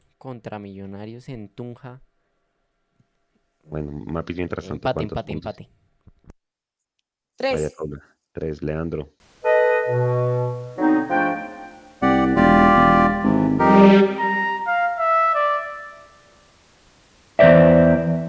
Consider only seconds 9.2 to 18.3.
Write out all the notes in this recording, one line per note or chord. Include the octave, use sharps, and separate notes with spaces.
A4 B4 D#5
B2
D3 F#3 B3 C4 D#4
G#2 F3 A3 D4 G5
C2 G4 D5 F#5
E1 F4 G4 D5
E1
G#1 C3 E3
F2 G3 D#4 G4 A#4
A#5
F5
E5
D5
E2 C3 C5 D5 E5